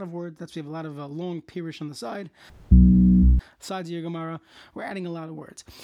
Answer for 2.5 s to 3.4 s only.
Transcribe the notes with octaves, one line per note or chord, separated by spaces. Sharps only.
B1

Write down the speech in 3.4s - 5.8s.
sides of your Gemara. We're adding a lot of words.